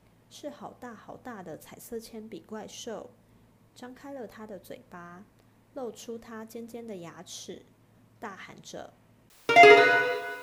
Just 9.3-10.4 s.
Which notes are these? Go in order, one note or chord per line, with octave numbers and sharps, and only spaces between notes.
A#4
F5
G#4
A#4
B4